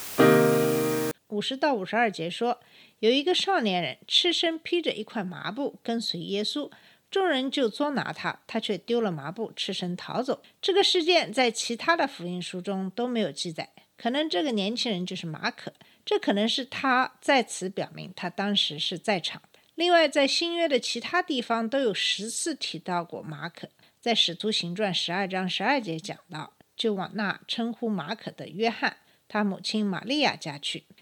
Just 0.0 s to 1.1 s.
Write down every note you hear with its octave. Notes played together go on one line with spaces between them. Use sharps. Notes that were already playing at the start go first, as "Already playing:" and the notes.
C3 D#3 A#3 D#4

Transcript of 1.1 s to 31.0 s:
五十到五十二节说，有一个少年人赤身披着一块麻布跟随耶稣，众人就捉拿他，他却丢了麻布，赤身逃走。这个事件在其他的福音书中都没有记载，可能这个年轻人就是马可，这可能是他在此表明他当时是在场的。另外，在新约的其他地方都有十次提到过马可，在使徒行传十二章十二节讲到，就往那称呼马可的约翰，他母亲玛利亚家去。